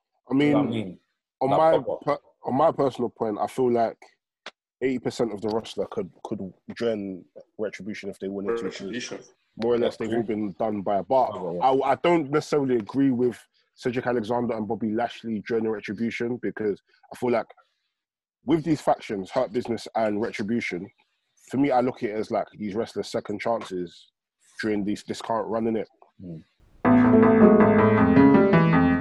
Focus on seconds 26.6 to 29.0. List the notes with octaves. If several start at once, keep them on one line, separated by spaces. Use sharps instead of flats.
A1 B3
A2
A3
A1
F#3 G#3
A1
A2
F2
C#3
G3
E3
F2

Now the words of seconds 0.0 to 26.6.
You mean, know I mean? on Like my per, on my personal point, I feel like eighty percent of the roster could could join Retribution if they wanted to. 'cause Retribution. More or less, they've all been done by a bar. Oh, yeah. I, I don't necessarily agree with Cedric Alexander and Bobby Lashley joining Retribution because I feel like with these factions, Hurt Business and Retribution, for me, I look at it as like these wrestlers' second chances during these this current run in it. Mm.